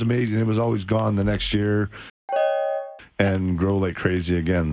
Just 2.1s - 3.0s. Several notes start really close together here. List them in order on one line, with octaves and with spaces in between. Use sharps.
G5 C#5 D#5